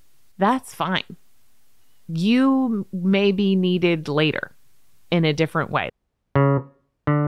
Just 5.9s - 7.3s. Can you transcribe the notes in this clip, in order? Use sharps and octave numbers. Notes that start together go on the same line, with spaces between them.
C#3
D3